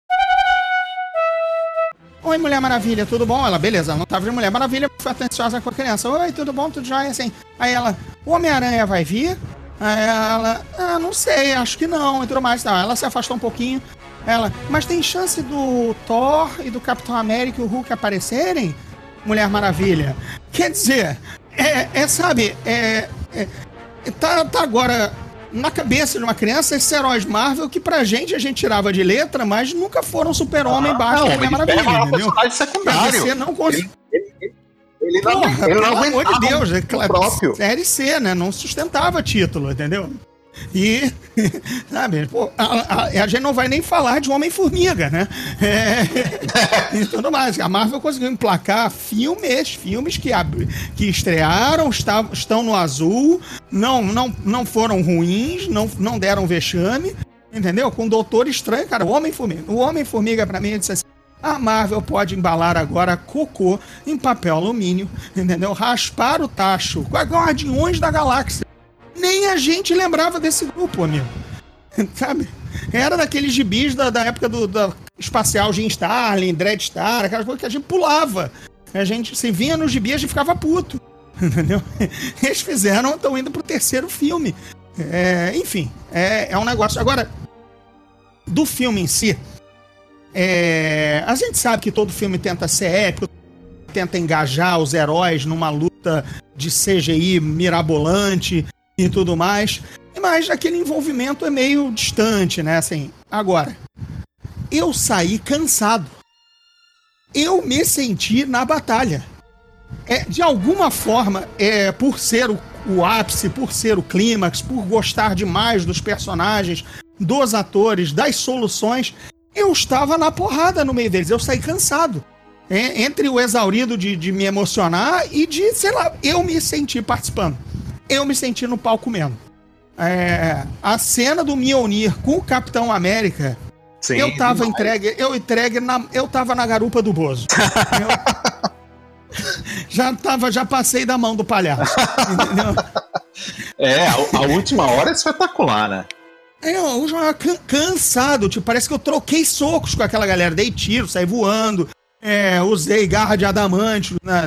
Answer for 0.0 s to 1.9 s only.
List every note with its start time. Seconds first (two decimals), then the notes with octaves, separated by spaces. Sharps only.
0.10 F#5
0.18 G5
0.27 F#5
0.36 G5
0.44 F#5
1.14 E5
1.74 E5